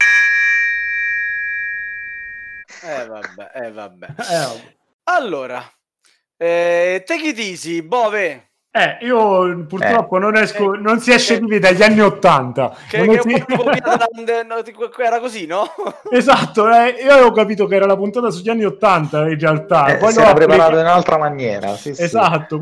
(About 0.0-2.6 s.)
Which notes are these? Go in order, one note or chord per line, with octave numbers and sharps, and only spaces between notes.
G#6 A#6 D7